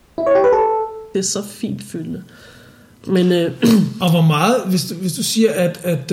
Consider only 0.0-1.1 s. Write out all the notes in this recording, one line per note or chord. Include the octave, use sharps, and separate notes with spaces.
E4
C#5
G4
B4
A4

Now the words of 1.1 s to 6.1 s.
det er så fint fyldende. Men, øh, og hvor meget, hvis du, hvis du siger, at... at